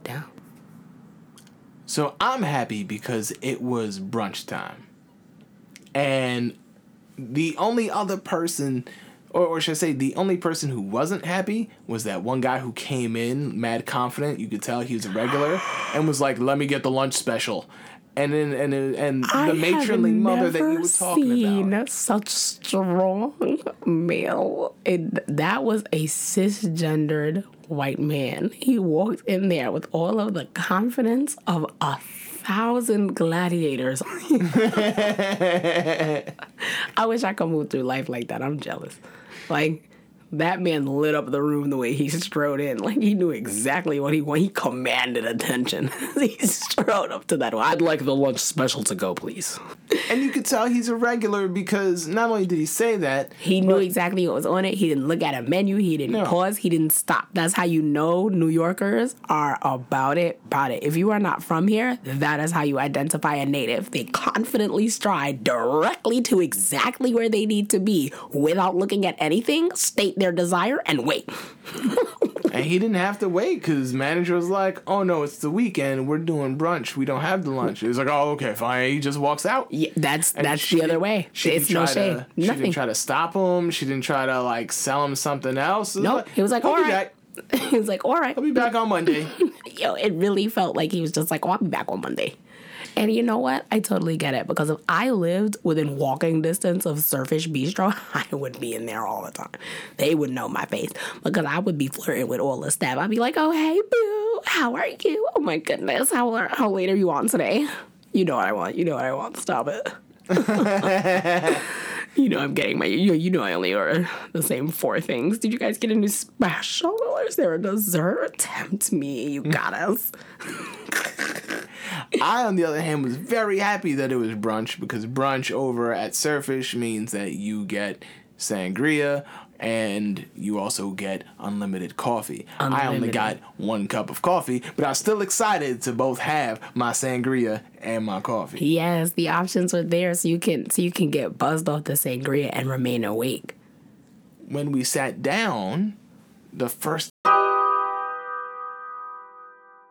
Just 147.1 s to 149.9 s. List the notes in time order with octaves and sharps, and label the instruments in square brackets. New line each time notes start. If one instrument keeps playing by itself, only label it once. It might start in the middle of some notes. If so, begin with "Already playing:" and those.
[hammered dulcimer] G4 B4 D#5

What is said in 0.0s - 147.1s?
down. So I'm happy because it was brunch time. And the only other person, or, or should I say, the only person who wasn't happy was that one guy who came in mad confident. You could tell he was a regular and was like, let me get the lunch special. And then, and and the matronly mother that you were talking seen about. such strong male. It, that was a cisgendered white man. He walked in there with all of the confidence of a thousand gladiators. I wish I could move through life like that. I'm jealous. Like that man lit up the room the way he strode in. Like he knew exactly what he wanted. He commanded attention. he strode up to that. One. I'd like the lunch special to go, please. And you could tell he's a regular because not only did he say that, He knew exactly what was on it. He didn't look at a menu. He didn't No. pause. He didn't stop. That's how you know New Yorkers are about it. About it. If you are not from here, that is how you identify a native. They confidently stride directly to exactly where they need to be without looking at anything. State their desire and wait. and he didn't have to wait because manager was like, "Oh no, it's the weekend. We're doing brunch. We don't have the lunch." He was like, "Oh, okay, fine." He just walks out. Yeah, that's And that's the other way. She It's didn't no try shade. To, she didn't try to stop him. She didn't try to like sell him something else. It was No, he was like, "I'll "All right." he was like, "All right." I'll be back on Monday." Yo, it really felt like he was just like, "Oh, I'll be back on Monday." And you know what? I totally get it because if I lived within walking distance of Surfish Bistro, I would be in there all the time. They would know my face because I would be flirting with all the staff. I'd be like, "Oh, hey, boo, how are you? Oh my goodness, how are, how late are you on today? You know what I want. You know what I want. Stop it." You know I'm getting my you, you know I only order the same four things. Did you guys get a new special or is there a dessert? Tempt me, you hmm. goddess. I, on the other hand, was very happy that it was brunch because brunch over at Surfish means that you get sangria and you also get unlimited coffee. I only got one cup of coffee, but I'm still excited to both have my sangria and my coffee. Yes, the options are there so you can so you can get buzzed off the sangria and remain awake. When we sat down, the first